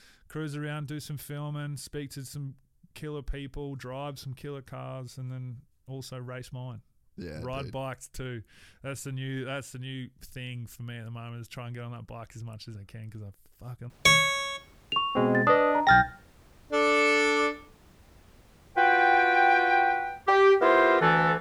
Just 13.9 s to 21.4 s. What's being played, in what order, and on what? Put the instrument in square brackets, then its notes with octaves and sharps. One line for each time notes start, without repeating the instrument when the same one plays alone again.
[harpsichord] C#5
[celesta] C#6 F7
[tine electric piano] B2 G#3 C4
[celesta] A6
[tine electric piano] D4 D#5 [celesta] B4 D#6
[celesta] A#5
[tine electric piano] B1 A6 A#6 [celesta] G5 F6 G6
[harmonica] D4 A4 D5
[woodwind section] F4 F#4 B4 G5
G4
B3 E4 F4 G4 A#4 C5
D2 E3 A4